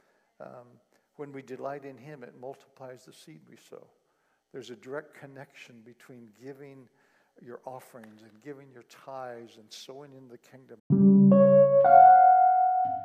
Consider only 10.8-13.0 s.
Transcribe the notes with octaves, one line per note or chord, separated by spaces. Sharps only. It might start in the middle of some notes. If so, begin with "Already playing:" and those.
C#3 G3
C#5
F5 F#5